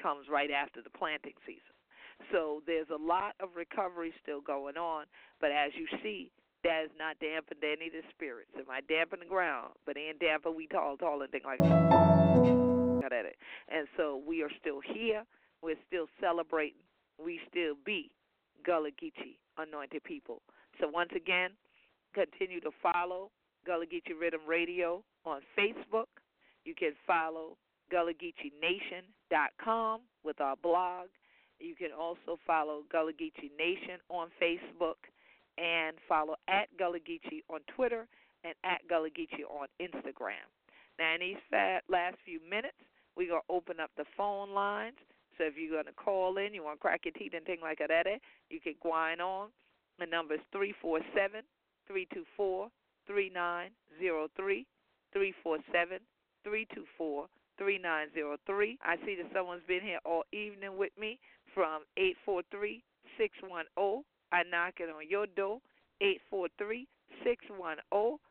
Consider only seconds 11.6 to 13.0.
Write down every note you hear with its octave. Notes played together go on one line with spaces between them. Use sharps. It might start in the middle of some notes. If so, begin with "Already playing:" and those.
Already playing: F#2 E3 C#4
E5
F#2 E3 C#4 A5
B2 B3